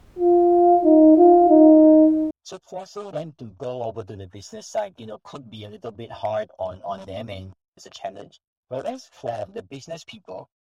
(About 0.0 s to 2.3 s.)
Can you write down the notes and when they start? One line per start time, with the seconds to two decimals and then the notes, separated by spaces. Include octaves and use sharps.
0.19 F4
0.84 D#4
1.17 F4
1.49 D#4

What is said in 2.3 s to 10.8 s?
So forcing them to go over to the business side, you know, could be a little bit hard on, on them and it's a challenge. Whereas for the business people,